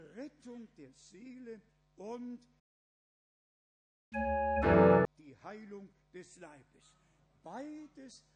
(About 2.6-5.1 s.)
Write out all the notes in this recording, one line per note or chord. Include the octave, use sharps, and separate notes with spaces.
D2 C#5 G#5
F#2 C3 E3 A4 B4 D5